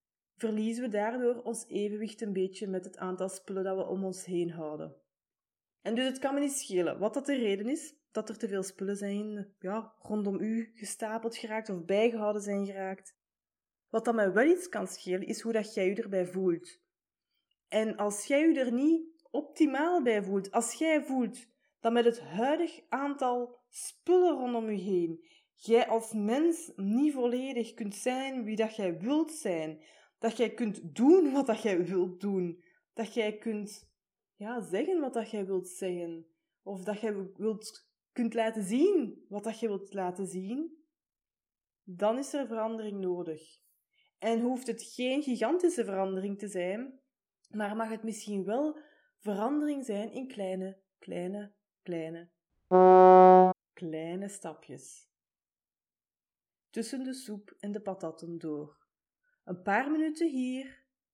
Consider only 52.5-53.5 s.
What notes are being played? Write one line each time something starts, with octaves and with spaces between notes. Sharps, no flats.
F#3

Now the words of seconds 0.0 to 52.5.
verliezen we daardoor ons evenwicht een beetje met het aantal spullen dat we om ons heen houden. En dus het kan me niet schelen wat dat de reden is, dat er te veel spullen zijn ja, rondom u gestapeld geraakt of bijgehouden zijn geraakt. Wat dan mij wel iets kan schelen, is hoe dat jij je erbij voelt. En als jij je er niet optimaal bij voelt, als jij voelt dat met het huidig aantal spullen rondom je heen, jij als mens niet volledig kunt zijn wie dat jij wilt zijn, dat jij kunt doen wat dat jij wilt doen, dat jij kunt ja, zeggen wat dat jij wilt zeggen, of dat jij wilt, kunt laten zien wat dat je wilt laten zien, dan is er verandering nodig. En hoeft het geen gigantische verandering te zijn, maar mag het misschien wel verandering zijn in kleine, kleine, kleine,